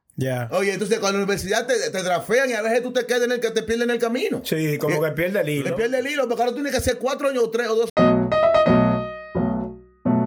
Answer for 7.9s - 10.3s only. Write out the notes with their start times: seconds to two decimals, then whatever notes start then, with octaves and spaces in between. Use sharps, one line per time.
7.97 B1 B2 F#3 A3 D#5
8.32 D#5
8.43 E5
8.54 D#5
8.66 B1 B2 F#3 A3 D#5
9.35 B1 B2 F#3 A3
10.05 B2 F#3 A3